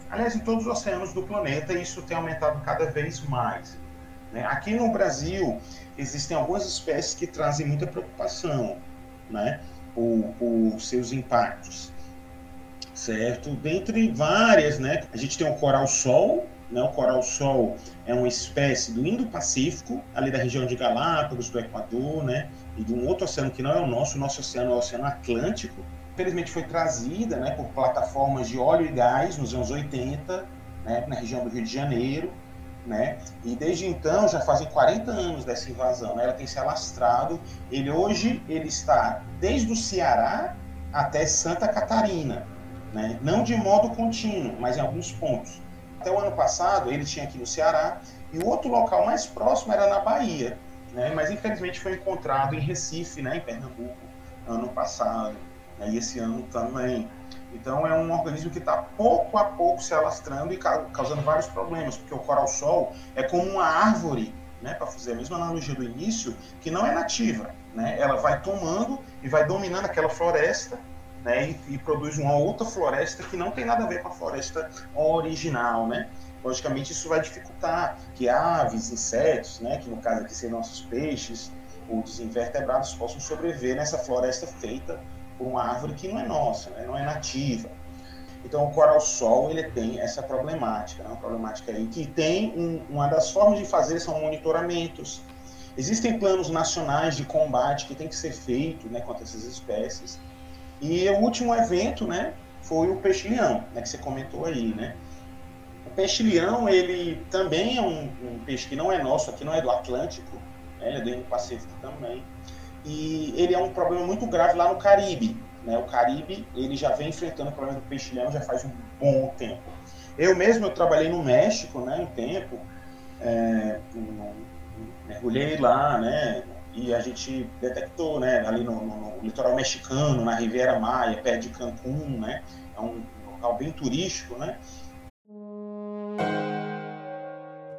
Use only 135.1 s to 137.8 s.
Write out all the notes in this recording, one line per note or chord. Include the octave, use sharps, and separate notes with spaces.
G#3
D#3 C5 F#5
C#5